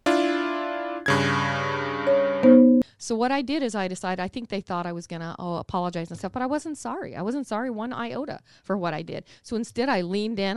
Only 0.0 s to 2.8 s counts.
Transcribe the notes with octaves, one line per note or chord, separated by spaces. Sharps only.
D4 E4 F4
G2 C#3 G#6
C#5
B3 D#4 C5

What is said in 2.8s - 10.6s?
So what I did is I decided I think they thought I was gonna oh apologize and stuff, but I wasn't sorry. I wasn't sorry one iota for what I did. So instead, I leaned in.